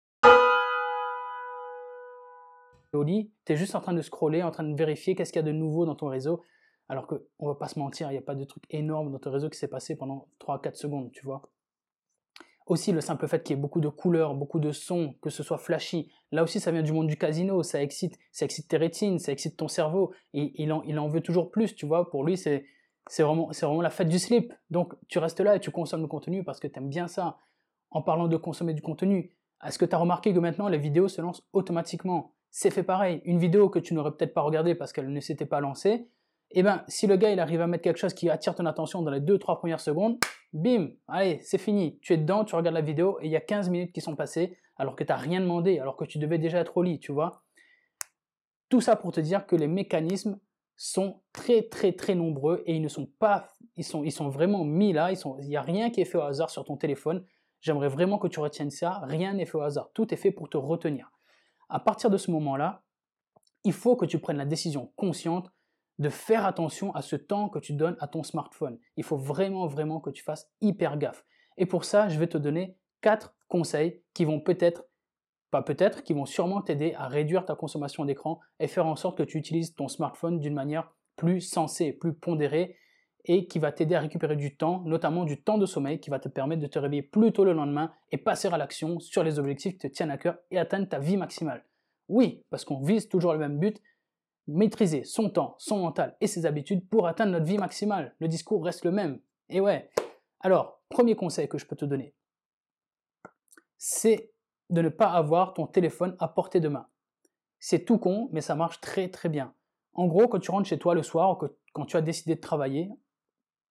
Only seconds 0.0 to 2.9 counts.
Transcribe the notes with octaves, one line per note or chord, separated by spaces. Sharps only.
B4 G#5 D#6 F6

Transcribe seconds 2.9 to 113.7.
au lit, tu es juste en train de scroller, en train de vérifier qu'est-ce qu'il y a de nouveau dans ton réseau. Alors que, on va pas se mentir, il n'y a pas de truc énorme dans ton réseau qui s'est passé pendant 3-4 secondes, tu vois. Aussi, le simple fait qu'il y ait beaucoup de couleurs, beaucoup de sons, que ce soit flashy. Là aussi, ça vient du monde du casino, ça excite, ça excite tes rétines, ça excite ton cerveau. Et il en, veut toujours plus, tu vois. Pour lui, c'est, c'est vraiment, c'est la fête du slip. Donc, tu restes là et tu consommes le contenu parce que t'aimes bien ça. En parlant de consommer du contenu, est-ce que tu as remarqué que maintenant les vidéos se lancent automatiquement? C'est fait pareil. Une vidéo que tu n'aurais peut-être pas regardée parce qu'elle ne s'était pas lancée, eh ben, si le gars il arrive à mettre quelque chose qui attire ton attention dans les 2-3 premières secondes, bim, allez, c'est fini. Tu es dedans, tu regardes la vidéo et il y a 15 minutes qui sont passées alors que tu n'as rien demandé, alors que tu devais déjà être au lit, tu vois. Tout ça pour te dire que les mécanismes sont très très très nombreux et ils ne sont pas, ils sont, ils sont vraiment mis là, il n'y a rien qui est fait au hasard sur ton téléphone. J'aimerais vraiment que tu retiennes ça, rien n'est fait au hasard, tout est fait pour te retenir. À partir de ce moment-là, il faut que tu prennes la décision consciente de faire attention à ce temps que tu donnes à ton smartphone. Il faut vraiment, vraiment que tu fasses hyper gaffe. Et pour ça, je vais te donner quatre conseils qui vont peut-être, pas peut-être, qui vont sûrement t'aider à réduire ta consommation d'écran et faire en sorte que tu utilises ton smartphone d'une manière plus sensée, plus pondérée et qui va t'aider à récupérer du temps, notamment du temps de sommeil qui va te permettre de te réveiller plus tôt le lendemain et passer à l'action sur les objectifs qui te tiennent à cœur et atteindre ta vie maximale. Oui, parce qu'on vise toujours le même but, maîtriser son temps, son mental et ses habitudes pour atteindre notre vie maximale. Le discours reste le même. Et ouais. Alors, premier conseil que je peux te donner, c'est de ne pas avoir ton téléphone à portée de main. C'est tout con, mais ça marche très très bien. En gros, quand tu rentres chez toi le soir, ou quand tu as décidé de travailler,